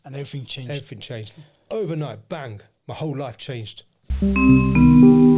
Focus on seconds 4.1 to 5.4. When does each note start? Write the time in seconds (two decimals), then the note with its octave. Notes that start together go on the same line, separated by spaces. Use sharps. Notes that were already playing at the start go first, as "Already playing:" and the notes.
Already playing: C2
4.22 G3
4.36 C4
4.49 C3
4.75 D#3 B3
5.03 G4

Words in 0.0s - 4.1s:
and everything changed. Everything changed. Overnight, bang, my whole life changed.